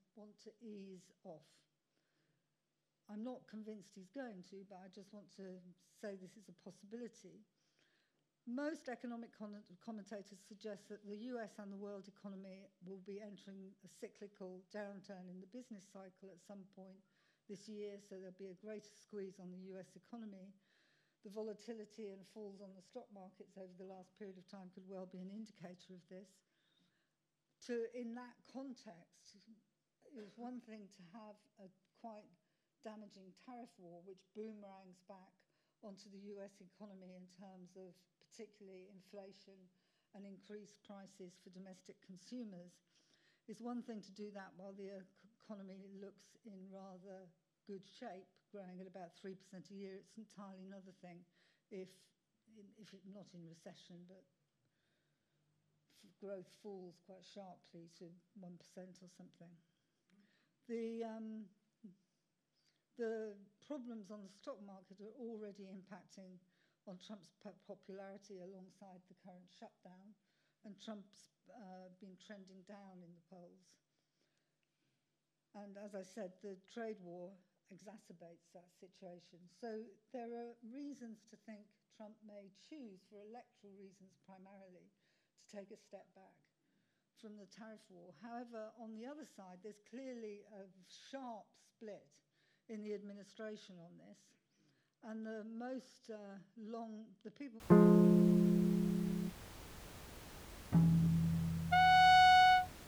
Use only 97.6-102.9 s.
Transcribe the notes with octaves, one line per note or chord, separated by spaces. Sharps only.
F3 G#3
F1 E3
F#5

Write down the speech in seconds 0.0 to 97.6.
want to ease off. I'm not convinced he's going to, but I just want to say this is a possibility. Most economic commentators suggest that the US and the world economy will be entering a cyclical downturn in the business cycle at some point this year, so there'll be a greater squeeze on the US economy. The volatility and falls on the stock markets over the last period of time could well be an indicator of this. To, in that context, it was one thing to have a quite damaging tariff war, which boomerangs back onto the US economy in terms of particularly inflation and increased prices for domestic consumers. It's one thing to do that while the economy looks in rather good shape, growing at about 3% a year. It's entirely another thing if, if it, not in recession, but growth falls quite sharply to 1% or something. The, um, the problems on the stock market are already impacting on Trump's popularity alongside the current shutdown, and Trump's uh, been trending down in the polls. And as I said, the trade war exacerbates that situation. So there are reasons to think Trump may choose, for electoral reasons primarily, to take a step back from the tariff war. However, on the other side, there's clearly a sharp split in the administration on this. And the most uh, long, the people